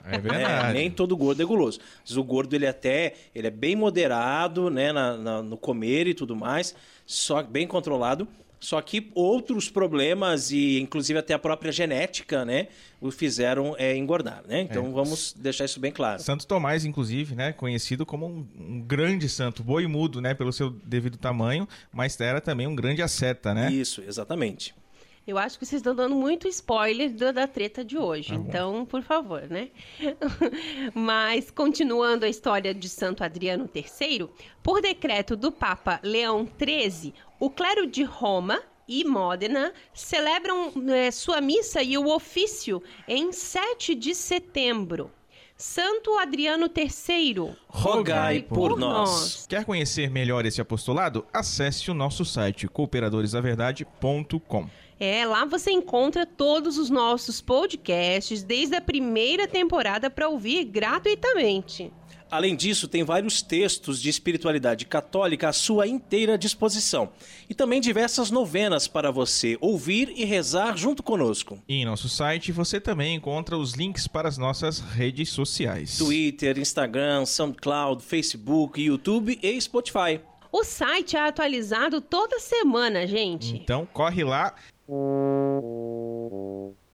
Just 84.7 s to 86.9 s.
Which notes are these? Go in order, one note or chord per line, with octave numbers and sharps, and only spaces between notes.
C#3
A#2
G2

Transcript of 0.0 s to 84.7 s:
É verdade. É, nem todo gordo é guloso. Mas o gordo ele até ele é bem moderado, né, na, na, no comer e tudo mais, só bem controlado. Só que outros problemas e inclusive até a própria genética, né, o fizeram é, engordar, né? Então é. vamos deixar isso bem claro. Santo Tomás, inclusive, né, conhecido como um, um, grande santo, boi mudo, né, pelo seu devido tamanho, mas era também um grande asceta, né? Isso, exatamente. Eu acho que vocês estão dando muito spoiler da, da treta de hoje. Tá então, por favor, né? Mas, continuando a história de Santo Adriano III, por decreto do Papa Leão XIII, o clero de Roma e Módena celebram é, sua missa e o ofício em 7 de setembro. Santo Adriano III, rogai por, por nós. nós. Quer conhecer melhor esse apostolado? Acesse o nosso site cooperadoresdaverdade.com. É, lá você encontra todos os nossos podcasts desde a primeira temporada para ouvir gratuitamente. Além disso, tem vários textos de espiritualidade católica à sua inteira disposição. E também diversas novenas para você ouvir e rezar junto conosco. E em nosso site você também encontra os links para as nossas redes sociais: Twitter, Instagram, SoundCloud, Facebook, YouTube e Spotify. O site é atualizado toda semana, gente. Então corre lá,